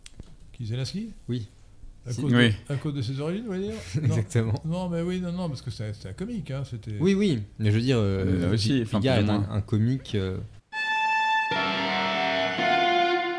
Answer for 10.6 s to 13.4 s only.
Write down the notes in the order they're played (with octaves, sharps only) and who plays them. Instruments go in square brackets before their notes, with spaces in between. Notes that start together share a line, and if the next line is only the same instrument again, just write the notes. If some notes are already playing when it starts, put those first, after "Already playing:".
[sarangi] A5
[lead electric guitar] A#4 E5
[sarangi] F#5
[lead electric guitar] F4